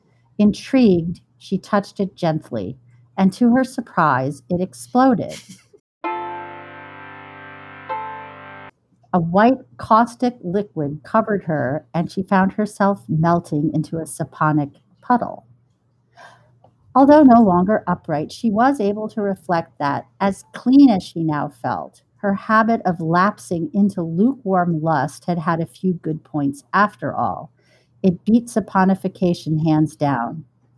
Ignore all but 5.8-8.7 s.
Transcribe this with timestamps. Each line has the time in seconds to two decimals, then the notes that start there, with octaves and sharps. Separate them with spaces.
6.04 G2 D3 G3 C4 F4 A4
7.89 A4 C5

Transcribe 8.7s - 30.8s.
A white caustic liquid covered her, and she found herself melting into a saponic puddle. Although no longer upright, she was able to reflect that, as clean as she now felt, her habit of lapsing into lukewarm lust had had a few good points after all. It beat saponification hands down.